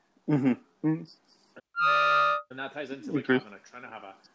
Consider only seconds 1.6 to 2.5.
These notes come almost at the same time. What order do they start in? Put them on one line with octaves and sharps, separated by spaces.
F6 D#6 D5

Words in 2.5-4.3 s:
And that ties into like having a, trying to have a,